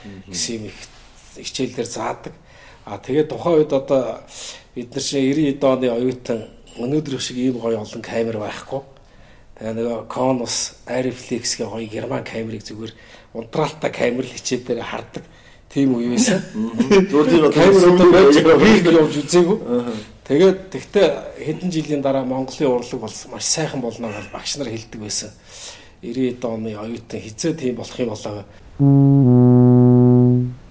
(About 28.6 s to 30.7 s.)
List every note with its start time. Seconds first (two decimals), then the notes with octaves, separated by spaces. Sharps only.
28.80 C#3
29.23 B2